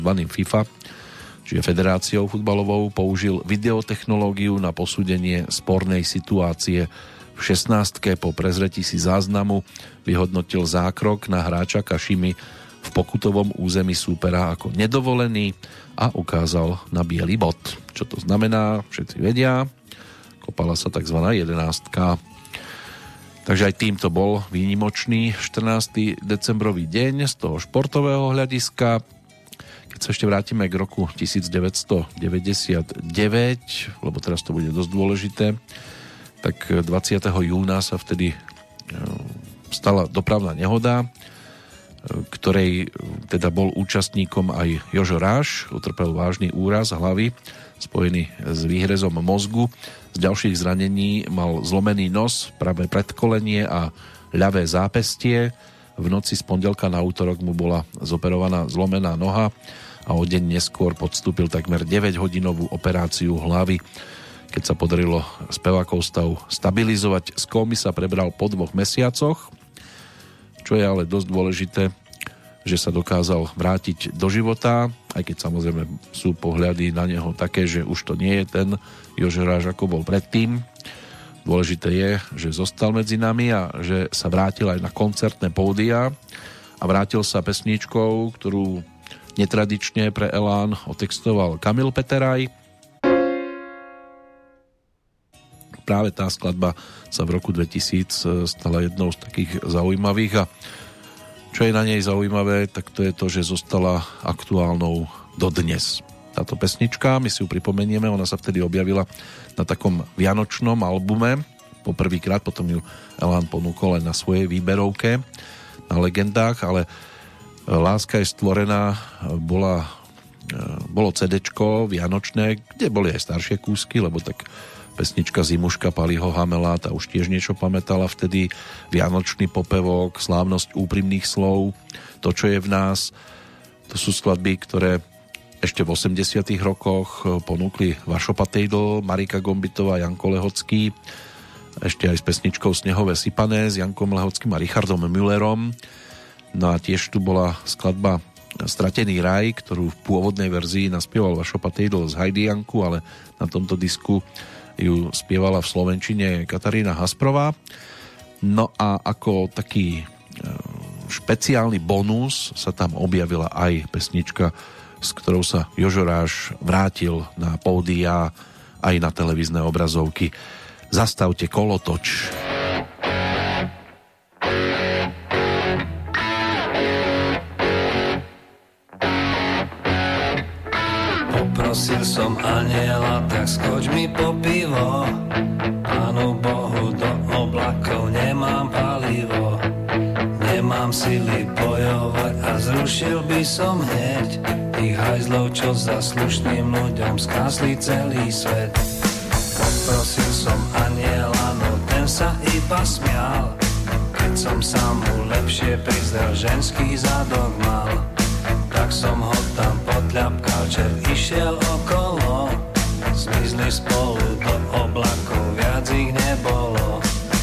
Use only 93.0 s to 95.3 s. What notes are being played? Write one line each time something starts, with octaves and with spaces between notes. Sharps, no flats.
C#4 F4 C5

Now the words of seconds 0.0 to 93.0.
zvaným FIFA, čiže Federáciou futbalovou, použil videotechnológiu na posúdenie spornej situácie v 16. po prezretí si záznamu vyhodnotil zákrok na hráča Kašimi v pokutovom území súpera ako nedovolený a ukázal na biely bod. Čo to znamená, všetci vedia. Kopala sa tzv. jedenástka Takže aj týmto bol výnimočný 14. decembrový deň z toho športového hľadiska. Keď sa ešte vrátime k roku 1999, lebo teraz to bude dosť dôležité, tak 20. júna sa vtedy e, stala dopravná nehoda, ktorej teda bol účastníkom aj Jožo Ráš, utrpel vážny úraz hlavy spojený s výhrezom mozgu. Z ďalších zranení mal zlomený nos, pravé predkolenie a ľavé zápestie. V noci z pondelka na útorok mu bola zoperovaná zlomená noha a o deň neskôr podstúpil takmer 9-hodinovú operáciu hlavy. Keď sa podarilo spevákov stav stabilizovať, z komy sa prebral po dvoch mesiacoch, čo je ale dosť dôležité, že sa dokázal vrátiť do života, aj keď samozrejme sú pohľady na neho také, že už to nie je ten Jožeráž, ako bol predtým. Dôležité je, že zostal medzi nami a že sa vrátil aj na koncertné pódia a vrátil sa pesničkou, ktorú netradične pre Elán otextoval Kamil Peteraj.